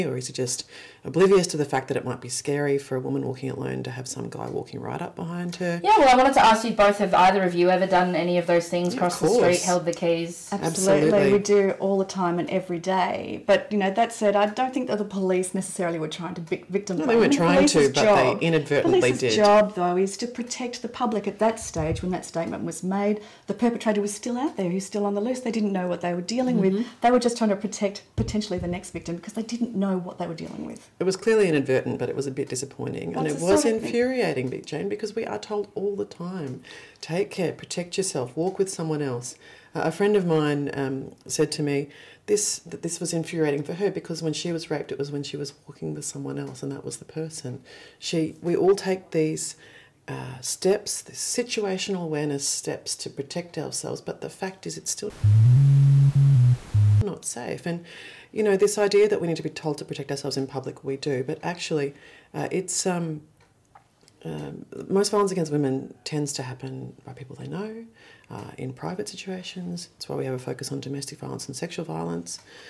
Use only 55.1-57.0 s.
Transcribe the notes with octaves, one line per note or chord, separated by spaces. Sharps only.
G#2
A2
B2
C#3
C#3
B2
G#2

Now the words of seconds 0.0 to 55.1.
Or is he just oblivious to the fact that it might be scary for a woman walking alone to have some guy walking right up behind her? Yeah, well, I wanted to ask you both have either of you ever done any of those things, yeah, crossed the street, held the keys? Absolutely. Absolutely. We do all the time and every day. But, you know, that said, I don't think that the police necessarily were trying to victim no, they weren't trying to, but job, they inadvertently police's did. job, though, is to protect the public. At that stage, when that statement was made, the perpetrator was still out there. He's still on the loose. They didn't know what they were dealing mm-hmm. with. They were just trying to protect potentially the next victim because they didn't know what they were dealing with. It was clearly inadvertent, but it was a bit disappointing, That's and it was infuriating, Big Jane, because we are told all the time: take care, protect yourself, walk with someone else. Uh, a friend of mine um, said to me, "This that this was infuriating for her because when she was raped, it was when she was walking with someone else, and that was the person." She, we all take these uh, steps, the situational awareness steps to protect ourselves, but the fact is it's still